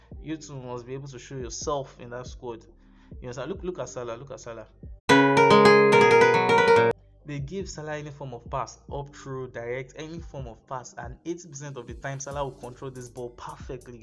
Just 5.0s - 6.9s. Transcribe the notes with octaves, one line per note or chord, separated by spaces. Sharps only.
C#3 B4
A#4
G#3
G#4
B2 A#4
G#4
A#4
B4
F#3
A#4
B4
A#4
A#2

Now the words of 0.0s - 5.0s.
you two must be able to show yourself in that squad. You know, look look at Salah, look at Salah